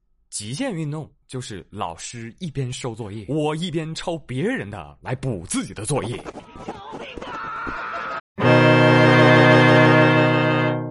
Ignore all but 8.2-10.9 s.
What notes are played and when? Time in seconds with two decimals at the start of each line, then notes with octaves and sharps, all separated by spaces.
8.39 B2 D#3 C5